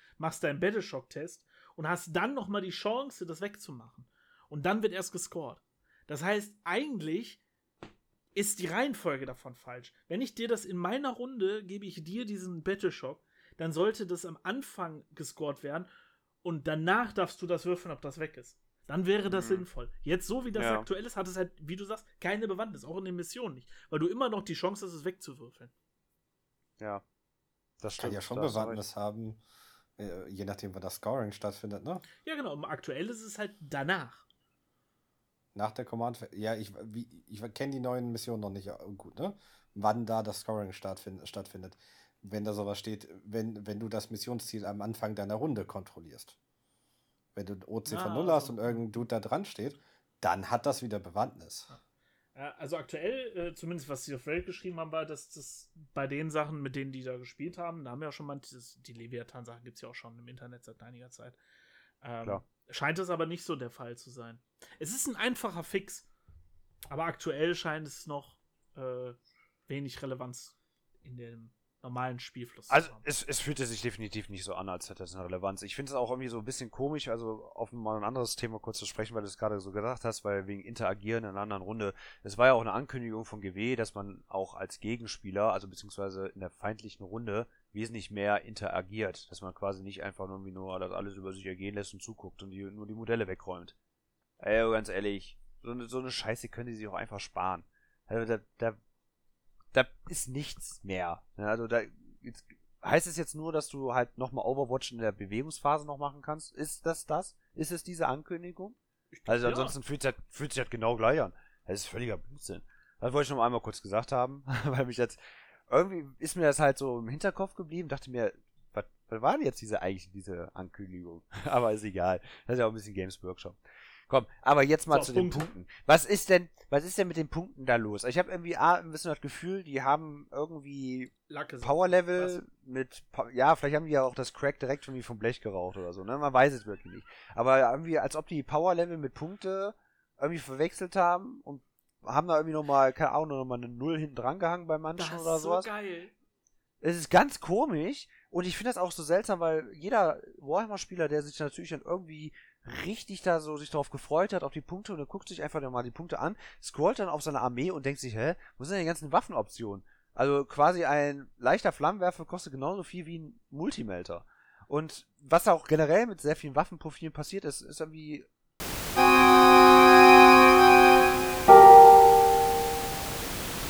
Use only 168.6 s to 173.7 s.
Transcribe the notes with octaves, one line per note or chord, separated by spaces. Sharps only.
C4 F#4 G5 G#5 D#6
G4 A#4 A5